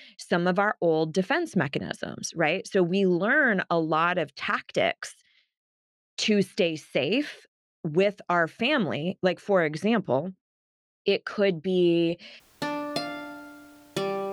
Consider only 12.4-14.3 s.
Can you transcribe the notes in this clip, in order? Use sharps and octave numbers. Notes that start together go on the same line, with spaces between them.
D4
F5
G3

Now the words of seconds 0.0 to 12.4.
some of our old defense mechanisms, right? So we learn a lot of tactics to stay safe with our family, like for example, it could be